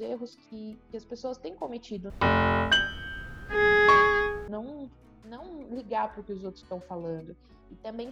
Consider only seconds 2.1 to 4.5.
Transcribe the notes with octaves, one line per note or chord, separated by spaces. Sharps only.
F1
G6 F#7
G#4
C#6